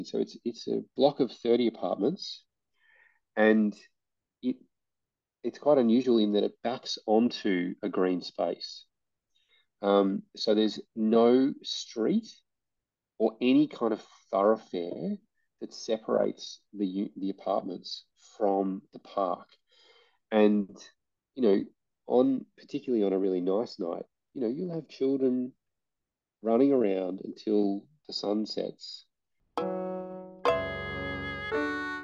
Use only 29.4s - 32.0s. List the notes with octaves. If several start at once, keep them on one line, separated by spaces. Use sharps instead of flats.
E3 F#3
C#2 F#2 G#4 B4 D5 E5 C6
D4 F#4 A4